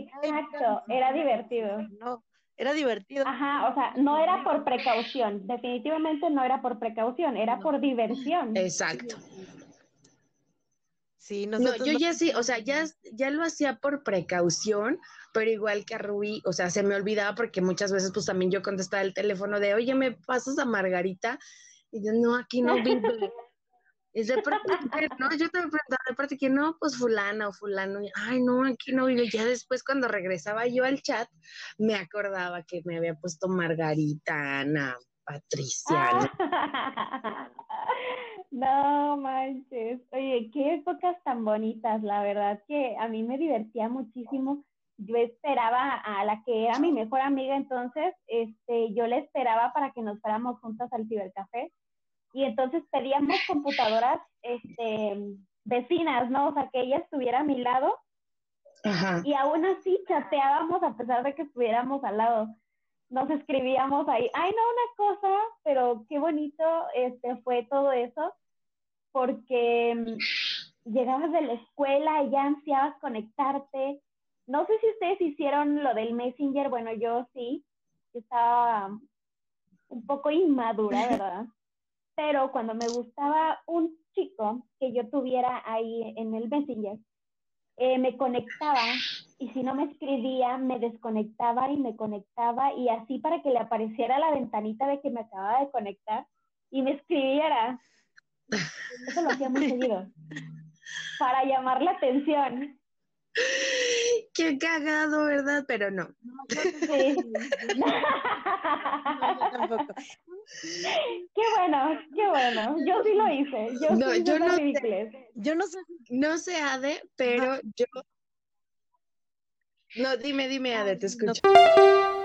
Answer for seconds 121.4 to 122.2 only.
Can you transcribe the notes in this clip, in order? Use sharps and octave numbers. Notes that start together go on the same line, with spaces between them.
G4
F5
E5
G4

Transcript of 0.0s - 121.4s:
"Ay, Exacto, era divertido. No, era divertido. Ajá, o sea, no era por precaución, definitivamente no era por precaución, era por diversión. Exacto. Sí, No, yo no- ya sí, o sea, ya, ya lo hacía por precaución, pero igual que a Rubí, o sea, se me olvidaba porque muchas veces pues también yo contestaba el teléfono de, oye, ¿me pasas a Margarita? Y yo, no, aquí no vive. Y de parte que no, yo te preguntaba de parte que no, pues fulana o fulano, y, ay, no, aquí no vive. Ya después cuando regresaba yo al chat, me acordaba que me había puesto Margarita, Ana, Patricia. ¿no? Ah. No manches. Oye, qué épocas tan bonitas, la verdad que a mí me divertía muchísimo. Yo esperaba a la que era mi mejor amiga entonces, este, yo le esperaba para que nos fuéramos juntas al cibercafé y entonces pedíamos computadoras, este, vecinas, ¿no? O sea, que ella estuviera a mi lado Ajá. y aún así chateábamos a pesar de que estuviéramos al lado. Nos escribíamos ahí, ay no, una cosa, pero qué bonito este fue todo eso, porque mm, llegabas de la escuela y ya ansiabas conectarte. No sé si ustedes hicieron lo del Messenger, bueno, yo sí, estaba un poco inmadura, ¿verdad? Pero cuando me gustaba un chico que yo tuviera ahí en el Messenger, eh, me conectaba y si no me escribía, me desconectaba y me conectaba y así para que le apareciera la ventanita de que me acababa de conectar y me escribiera. Eso lo hacía muy seguido. Para llamar la atención. Qué cagado, ¿verdad? Pero no. Sí. yo tampoco. qué bueno, qué bueno. Yo sí lo hice. Yo No, sí hice yo no sé. Yo no sé, No sé, Ade, pero yo. No, dime, dime, Ade, te nos escucho.